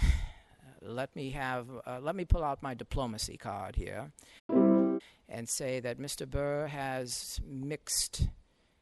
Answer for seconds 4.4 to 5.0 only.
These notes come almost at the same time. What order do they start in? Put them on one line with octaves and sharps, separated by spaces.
E4 C4 G3